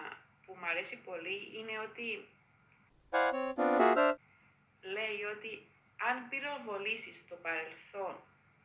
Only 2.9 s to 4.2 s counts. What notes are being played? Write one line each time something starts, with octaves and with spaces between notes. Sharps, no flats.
E4 C5 D5 F5 F#5 G#5
C4 C#5
B3 C4 D4 F4
A#3 F4 F#4 G#4 E5
D4 C5 E5 E6 F6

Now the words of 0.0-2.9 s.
που μου αρέσει πολύ είναι ότι